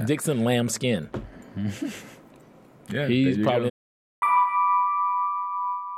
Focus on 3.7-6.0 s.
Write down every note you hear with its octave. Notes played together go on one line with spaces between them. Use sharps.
B5 D6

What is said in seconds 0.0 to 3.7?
Dixon lambskin. yeah, He's probably go.